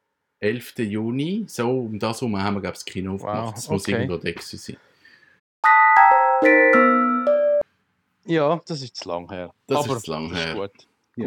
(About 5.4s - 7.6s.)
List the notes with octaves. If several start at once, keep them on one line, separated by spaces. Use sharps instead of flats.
A5 D#6 F#6 A#6 B6
G5 A#5 E6 G#6
C5
D#4 A#4 C5 A6 B6 D7
B3 E6 F6
D5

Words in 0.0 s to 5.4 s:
11. Juni, so um das herum haben wir, glaube das Kino aufgemacht. Wow, das muss okay. irgendwo da sein.